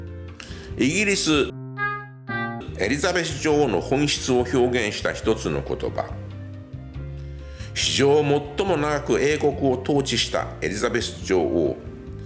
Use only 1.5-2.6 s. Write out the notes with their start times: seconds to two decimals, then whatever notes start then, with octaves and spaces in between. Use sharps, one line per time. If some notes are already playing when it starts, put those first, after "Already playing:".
Already playing: C3
1.77 G#4
2.29 A#2 G4